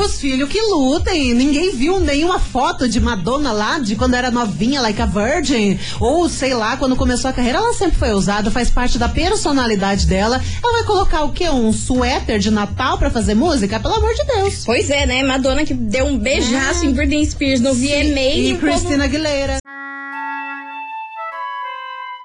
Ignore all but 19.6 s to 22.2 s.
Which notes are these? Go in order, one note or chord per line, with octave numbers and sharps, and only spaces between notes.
C#4
A5
E5
C#5 B5
C5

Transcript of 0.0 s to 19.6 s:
Os filhos que lutem. Ninguém viu nenhuma foto de Madonna lá, de quando era novinha, like a virgin. Ou, sei lá, quando começou a carreira, ela sempre foi usada, faz parte da personalidade dela. Ela vai colocar o quê? Um suéter de Natal pra fazer música? Pelo amor de Deus. Pois é, né? Madonna que deu um beijaço É. em Britney Spears no VMA. E, povo- Cristina Aguilera.